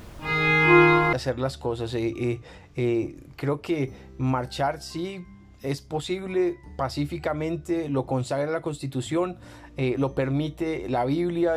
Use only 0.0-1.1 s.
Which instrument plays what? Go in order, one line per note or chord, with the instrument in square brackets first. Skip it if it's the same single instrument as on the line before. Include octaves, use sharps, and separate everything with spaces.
[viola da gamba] D#3 G#4
[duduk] F4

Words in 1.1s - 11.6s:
hacer las cosas. Eh, eh, creo que marchar sí es posible pacíficamente, lo consagra la constitución, lo permite la Biblia